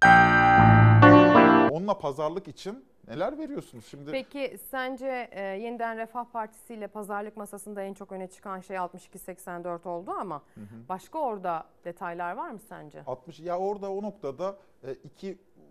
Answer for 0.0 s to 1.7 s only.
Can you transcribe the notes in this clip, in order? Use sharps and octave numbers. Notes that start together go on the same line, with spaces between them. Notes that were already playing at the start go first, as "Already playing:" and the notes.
A#1 G5 G6
A1
F3 D4 F#4
A#3 E4 G4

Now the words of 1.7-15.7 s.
onunla pazarlık için neler veriyorsunuz şimdi? Peki sence e, yeniden Refah Partisi ile pazarlık masasında en çok öne çıkan şey 62-84 oldu ama hı hı. başka orada detaylar var mı sence? 60 ya orada o noktada e, iki